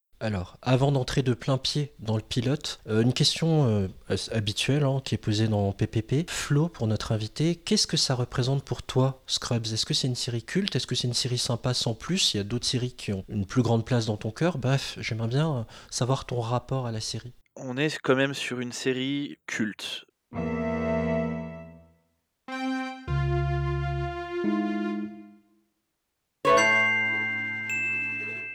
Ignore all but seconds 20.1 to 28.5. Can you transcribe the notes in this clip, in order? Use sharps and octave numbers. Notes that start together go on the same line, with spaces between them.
E2 A#3 E5
C4 G5
C#2 C#3 F4
G#3 D#4 E4
A3 B4 C#5
A2 G6 C7 F7
E7